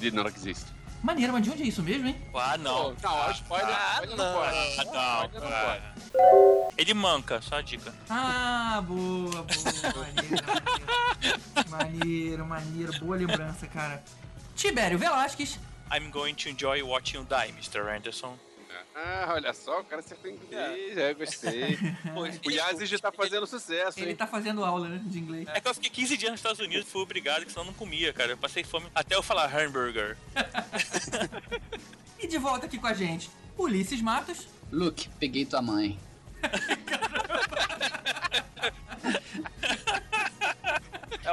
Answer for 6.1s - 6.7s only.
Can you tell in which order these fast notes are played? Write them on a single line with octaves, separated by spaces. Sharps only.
C5 F#5 C#5 E5 G4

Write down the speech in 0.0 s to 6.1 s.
did not exist. Maneiro, mas de onde é isso mesmo, hein? Ah, não. Não, spoiler, Ah, spoiler não. não pode. Ah, não. Spoiler não Ah. pode.